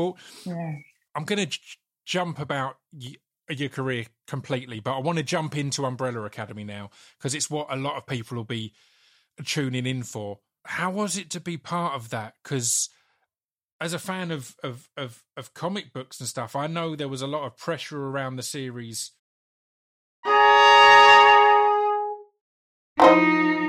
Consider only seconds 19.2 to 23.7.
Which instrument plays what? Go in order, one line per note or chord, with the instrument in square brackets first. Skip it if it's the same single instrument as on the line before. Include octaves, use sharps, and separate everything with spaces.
[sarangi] G#4 [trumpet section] C#5 A#5
[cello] F3 D#4 [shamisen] E4 C5 D#5